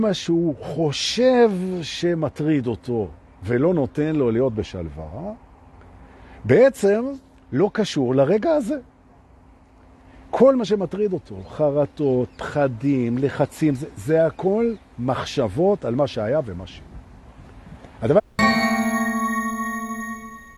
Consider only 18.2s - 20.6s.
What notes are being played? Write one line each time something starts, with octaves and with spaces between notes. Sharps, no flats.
A3 A#3 G5 C#6 A#6